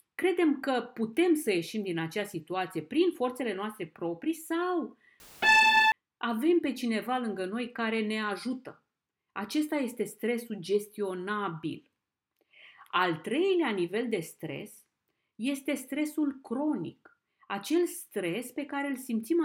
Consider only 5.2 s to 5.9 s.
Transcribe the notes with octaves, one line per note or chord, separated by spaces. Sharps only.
A5